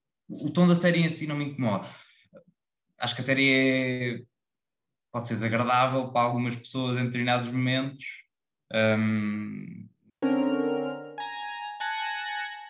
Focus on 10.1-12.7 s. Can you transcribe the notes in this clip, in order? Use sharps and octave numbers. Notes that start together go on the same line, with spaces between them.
D3 C4 C#4 A#4 F6
G#5 A#5
G#5 A5 F#6 G#6 A#6 C#7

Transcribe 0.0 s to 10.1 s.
O tom da série em si não me incomoda. Acho que a série é, pode ser desagradável para algumas pessoas em determinados momentos. Um,